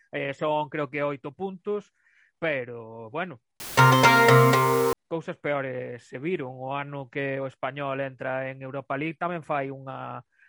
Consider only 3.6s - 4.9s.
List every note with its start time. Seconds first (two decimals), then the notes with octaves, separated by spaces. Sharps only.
3.77 C3 A#4
3.92 C5
4.03 A#3 A#4
4.28 C3
4.53 C3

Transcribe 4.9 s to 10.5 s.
cousas peores se viron. O ano que o Español entra en Europa League tamén fai unha